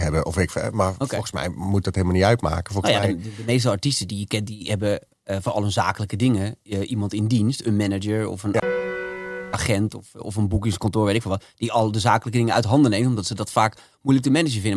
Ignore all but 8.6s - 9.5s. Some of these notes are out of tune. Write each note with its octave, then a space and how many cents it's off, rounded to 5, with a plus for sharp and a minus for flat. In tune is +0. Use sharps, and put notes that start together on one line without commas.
F#3 +15 B4 +0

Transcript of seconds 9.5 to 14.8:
agent of, of een boekingskantoor, weet ik veel wat, die al de zakelijke dingen uit handen neemt, omdat ze dat vaak moeilijk te managen vinden.